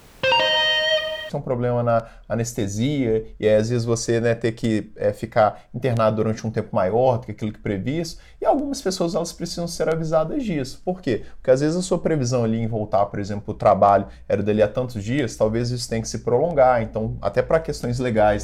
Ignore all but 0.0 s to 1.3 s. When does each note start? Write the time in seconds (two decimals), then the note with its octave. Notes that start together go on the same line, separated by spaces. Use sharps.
0.24 C5
0.32 A#5
0.40 D#5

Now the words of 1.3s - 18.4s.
ter um problema na anestesia, e às vezes você né, ter que é, ficar internado durante um tempo maior do que aquilo que previsto, e algumas pessoas elas precisam ser avisadas disso. Por quê? Porque às vezes a sua previsão ali em voltar, por exemplo, para o trabalho era dali a tantos dias, talvez isso tenha que se prolongar, então até para questões legais,